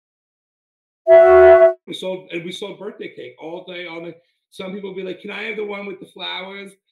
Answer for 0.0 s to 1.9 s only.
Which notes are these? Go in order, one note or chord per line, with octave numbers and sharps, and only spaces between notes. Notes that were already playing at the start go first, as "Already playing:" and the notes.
F#4 E5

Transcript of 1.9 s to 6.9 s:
We sold and we sold birthday cake all day, all night. Some people would be like, Can I have the one with the flowers?